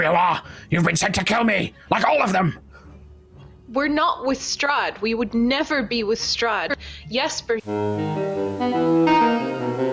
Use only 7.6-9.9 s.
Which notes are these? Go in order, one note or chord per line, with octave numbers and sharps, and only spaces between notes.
G#2
D#3
G3
G2
B3
E3
D#4
A#3
C3
B2
C3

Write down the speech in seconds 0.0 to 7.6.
you are. You've been sent to kill me, like all of them. We're not with Strahd. We would never be with Strahd. Jesper,